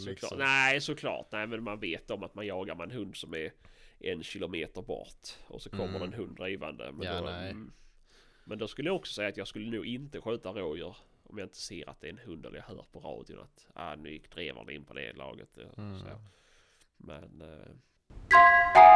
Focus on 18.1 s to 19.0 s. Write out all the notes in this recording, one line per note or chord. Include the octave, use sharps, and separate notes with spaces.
F5 C6 G#6 B6
E5 F#5 G#5 A#5 D#6 C7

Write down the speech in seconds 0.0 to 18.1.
såklart. Liksom. Nej såklart. Nej men man vet om att man jagar med en hund som är en kilometer bort. Och så kommer Mm. en hund drivande. Men, Ja, då, mm, men då skulle jag också säga att jag skulle nog inte skjuta rådjur. Om jag inte ser att det är en hund eller jag hör på radion att ah, nu gick drevaren in på det laget. ja, Mm. Så. Men eh,